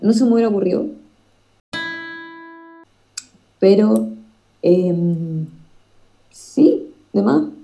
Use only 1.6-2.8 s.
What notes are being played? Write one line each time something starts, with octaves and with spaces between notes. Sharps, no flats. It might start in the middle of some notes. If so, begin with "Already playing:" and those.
E4